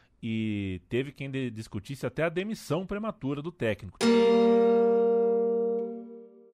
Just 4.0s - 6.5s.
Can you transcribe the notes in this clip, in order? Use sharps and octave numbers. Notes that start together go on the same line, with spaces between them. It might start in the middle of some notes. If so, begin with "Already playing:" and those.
G3 A#3